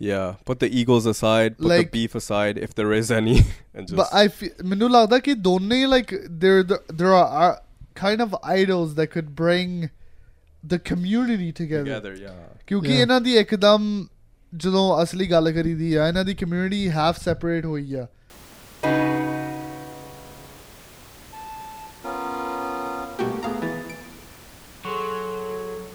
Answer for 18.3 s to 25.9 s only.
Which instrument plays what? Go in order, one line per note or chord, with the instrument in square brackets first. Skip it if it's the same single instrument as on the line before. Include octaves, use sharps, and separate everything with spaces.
[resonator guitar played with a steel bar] C#3 D#4 F#4 B4
[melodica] A5
B3 C#4 F4 A#4
[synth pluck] B2 F#4 G4 [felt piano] G3 A3 A#3
[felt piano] A3 B3 G#4 [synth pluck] F5 A#5
[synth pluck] E3 [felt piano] A6
[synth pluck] D7
[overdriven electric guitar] F#3 [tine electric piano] G#4 C6 C#6 [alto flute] A4